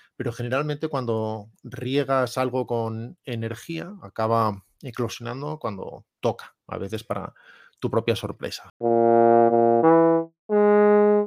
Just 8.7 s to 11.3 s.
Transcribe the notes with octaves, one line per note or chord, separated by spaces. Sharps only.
A#2
A#2
E3
G#3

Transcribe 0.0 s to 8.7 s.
pero generalmente cuando riegas algo con energía, acaba eclosionando cuando toca, a veces para tu propia sorpresa.